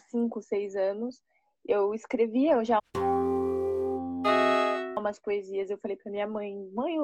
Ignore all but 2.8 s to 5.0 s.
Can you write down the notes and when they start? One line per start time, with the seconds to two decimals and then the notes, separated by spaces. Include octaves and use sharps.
2.95 F2 G4
4.25 F#4 G#4 D#5 E5